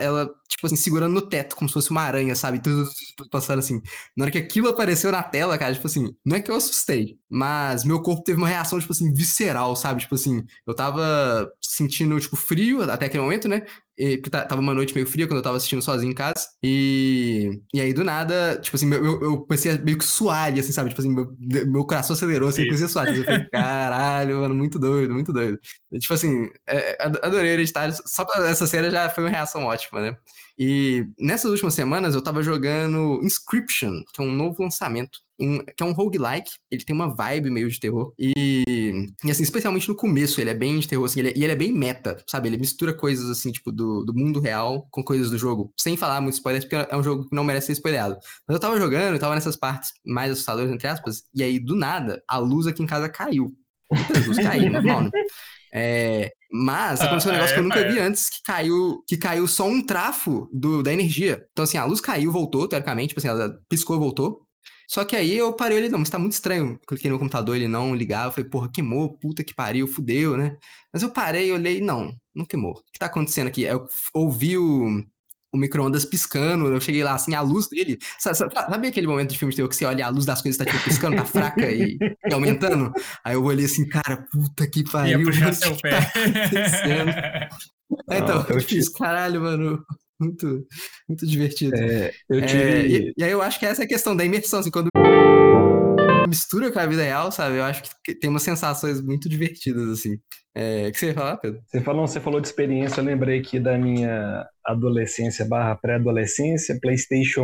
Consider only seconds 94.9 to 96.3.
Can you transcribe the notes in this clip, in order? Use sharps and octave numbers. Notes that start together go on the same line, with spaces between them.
G2 D3 F3 A#3 G4
A4
G4
A2 E3 G3 A#3
D5
D3 F3 C5